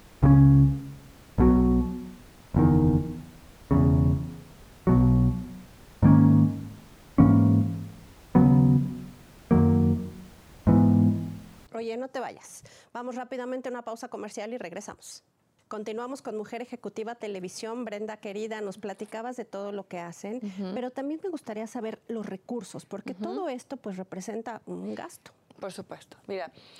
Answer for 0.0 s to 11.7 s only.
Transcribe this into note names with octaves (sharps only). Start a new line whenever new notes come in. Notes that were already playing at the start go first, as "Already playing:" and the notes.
C#2 C#3 F#3 C#4
B1 B2 F#3
F#1 E2 D#3
E1 E2 C#3
B1 B2 F#3
G#2 D#3 A#3 C#4
G#2 E3 A#3 C#4
D#2 C#3 F#3 B3
F#2 D#3 F#3 A#3
G#2 E3 B3